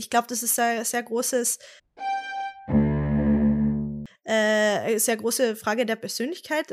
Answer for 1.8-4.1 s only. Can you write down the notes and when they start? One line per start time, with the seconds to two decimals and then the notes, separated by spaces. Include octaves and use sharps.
2.01 G5
2.68 D2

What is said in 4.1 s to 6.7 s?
äh, sehr große Frage der Persönlichkeit.